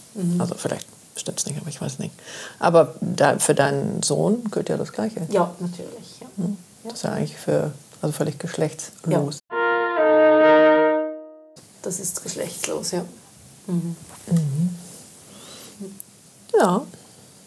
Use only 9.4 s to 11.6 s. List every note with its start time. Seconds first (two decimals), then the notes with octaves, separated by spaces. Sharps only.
9.53 F4 A#4
9.97 D#4 A4
10.41 A#4